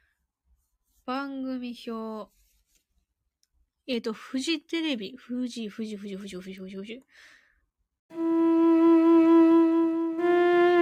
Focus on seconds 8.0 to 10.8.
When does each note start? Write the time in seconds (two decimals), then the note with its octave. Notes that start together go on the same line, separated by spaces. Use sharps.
8.15 E4
10.21 F4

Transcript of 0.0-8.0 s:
番組表。えっ、と、富士テレビ、富士、富士、富士、富士、富士、富士、富士。